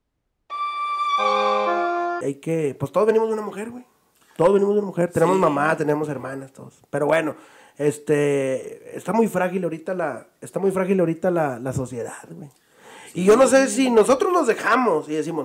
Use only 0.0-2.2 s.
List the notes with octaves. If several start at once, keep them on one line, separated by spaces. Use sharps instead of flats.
D6
G#3 C5 G5
F4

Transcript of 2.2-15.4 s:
Hay que, pues todos venimos de una mujer, güey. Todos venimos de una mujer. Tenemos Sí. mamá, tenemos hermanas, todos. Pero bueno, este, está muy frágil ahorita la, está muy frágil ahorita la, la sociedad, güey. Y yo no sé si nosotros nos dejamos y decimos,